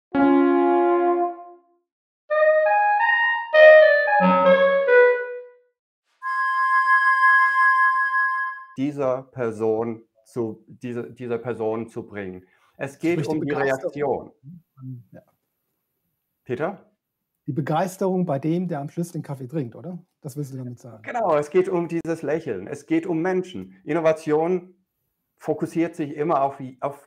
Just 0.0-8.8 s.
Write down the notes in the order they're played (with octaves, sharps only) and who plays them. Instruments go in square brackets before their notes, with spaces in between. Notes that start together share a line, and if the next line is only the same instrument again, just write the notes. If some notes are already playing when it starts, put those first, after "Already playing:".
[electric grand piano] C#4 [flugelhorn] F4
[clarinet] D#5
G#5
A#5
D#5
D5
G#5
F#3
C#5
B4
[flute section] C6 G#6